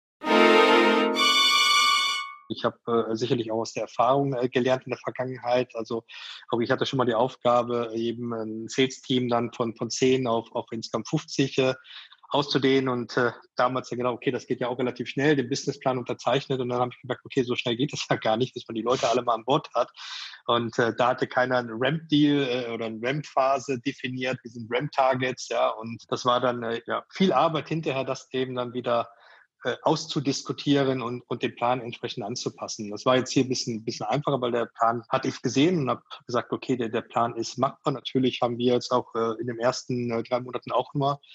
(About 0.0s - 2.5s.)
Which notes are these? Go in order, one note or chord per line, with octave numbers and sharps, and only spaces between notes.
A3 C4 D#4 F4 A4 A#4
C#6 D6 F#6